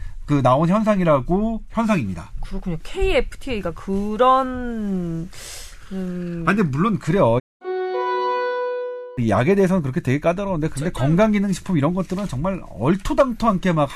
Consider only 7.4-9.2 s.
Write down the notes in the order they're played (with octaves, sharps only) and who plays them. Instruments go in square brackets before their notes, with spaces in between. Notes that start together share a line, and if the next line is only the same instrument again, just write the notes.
[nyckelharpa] F#4
B4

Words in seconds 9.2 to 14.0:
이 약에 대해서는 그렇게 되게 까다로운데, 근데 절대- 건강기능식품 이런 것들은 정말 얼토당토 않게 막